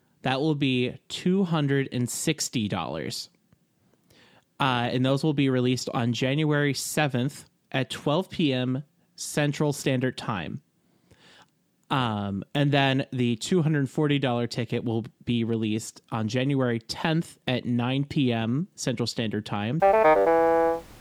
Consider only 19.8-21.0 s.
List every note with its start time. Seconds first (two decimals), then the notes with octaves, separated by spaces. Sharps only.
19.82 G3
19.93 A3
20.04 D#3
20.15 G2
20.26 E3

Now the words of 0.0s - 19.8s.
that will be two hundred and sixty dollars. Uh, and those will be released on January seventh at twelve p.m. Central Standard Time. Um, and then the $240 ticket will be released on January 10th at 9 p.m. Central Standard Time.